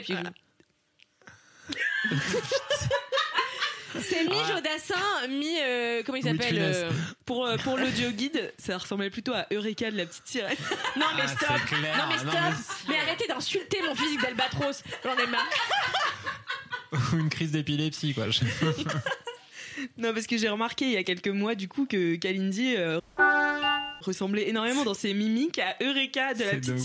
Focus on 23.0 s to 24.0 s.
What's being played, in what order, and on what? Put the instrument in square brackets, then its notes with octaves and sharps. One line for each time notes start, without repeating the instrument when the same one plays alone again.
[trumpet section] D4 [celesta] F#4 G5 F#6
[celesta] G#5 F7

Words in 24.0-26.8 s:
ressemblait énormément dans ses mimiques à Eureka de la C'est petite de ouf.